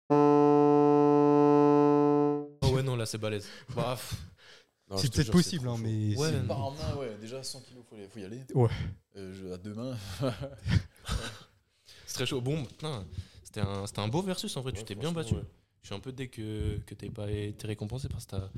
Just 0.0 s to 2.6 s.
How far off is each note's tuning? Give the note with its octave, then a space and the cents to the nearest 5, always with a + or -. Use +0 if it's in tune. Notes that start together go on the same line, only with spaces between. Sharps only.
D3 -10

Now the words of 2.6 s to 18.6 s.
Non, ouais, non, là c'est balèze. Bah, C'est peut-être possible, hein, mais. Ouais. c'est- Par en main, ouais, déjà 100 kilos, faut, y- aller. Ouais. Euh, à deux mains. c'est très chaud. Bon, putain, c'était un, c'était un beau versus en vrai, tu t'es bien battu. ouais. Je suis un peu dès que, que t'aies pas été récompensé parce que